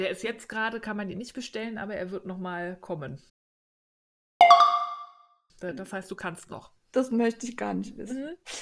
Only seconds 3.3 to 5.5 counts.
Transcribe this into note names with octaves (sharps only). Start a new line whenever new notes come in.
F5
C#6
D6